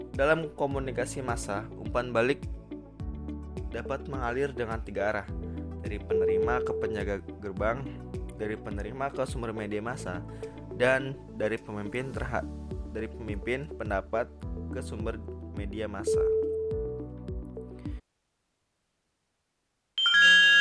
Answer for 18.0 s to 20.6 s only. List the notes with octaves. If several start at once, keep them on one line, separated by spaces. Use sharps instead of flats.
G7
F6
G#6
F7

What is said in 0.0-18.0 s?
dalam komunikasi massa, umpan balik dapat mengalir dengan tiga arah, dari penerima ke penjaga gerbang, dari penerima ke sumber media massa, dan dari pemimpin terhadap dari pemimpin pendapat ke sumber media massa.